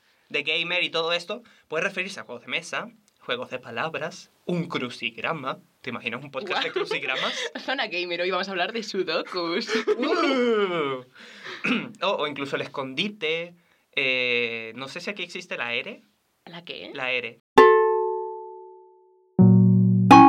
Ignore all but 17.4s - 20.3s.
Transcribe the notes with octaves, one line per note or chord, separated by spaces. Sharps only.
F#4 A4
A#2 F#3
C#4 E4 G#5 C#6